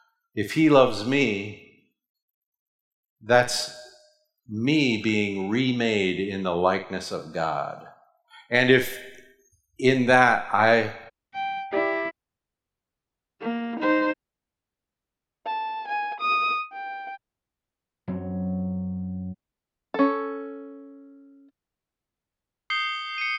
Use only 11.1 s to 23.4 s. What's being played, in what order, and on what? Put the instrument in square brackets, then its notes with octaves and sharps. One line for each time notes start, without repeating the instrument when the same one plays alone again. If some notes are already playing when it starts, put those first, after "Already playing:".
[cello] G5
[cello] E4 [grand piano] G4 D5
[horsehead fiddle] A#3
D#4 C5
[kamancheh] A5
G#5
D#6
G5
[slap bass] F#2 C4 [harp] F#3
[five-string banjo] C#4 A4
[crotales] D#6 G6 C7 C#7 G7
C#7 D#7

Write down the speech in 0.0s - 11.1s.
If He loves me, that's me being remade in the likeness of God. And if in that I